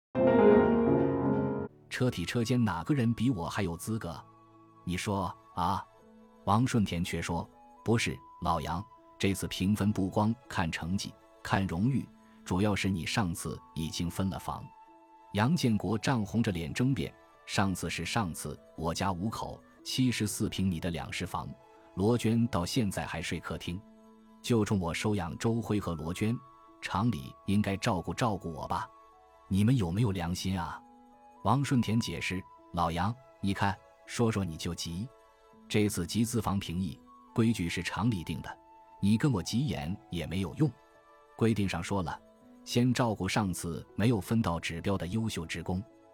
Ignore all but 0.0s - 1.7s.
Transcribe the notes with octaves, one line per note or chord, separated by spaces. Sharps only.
C2 A#2 F3 G#3 C4 C5
A#3 A#4
G#3 G#4
D#2 D#3 F#3 A#3 A#4
F#2 C#3 F3
F2 C#3 G#3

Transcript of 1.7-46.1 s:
车体车间哪个人比我还有资格？你说啊？”王顺田却说：“不是，老杨，这次评分不光看成绩，看荣誉。”主要是你上次已经分了房，杨建国涨红着脸争辩：“上次是上次，我家五口七十四平米的两室房，罗娟到现在还睡客厅，就冲我收养周辉和罗娟，厂里应该照顾照顾我吧？你们有没有良心啊？”王顺田解释：“老杨，你看，说说你就急，这次集资房评议规矩是厂里定的，你跟我急眼也没有用，规定上说了。”先照顾上次没有分到指标的优秀职工，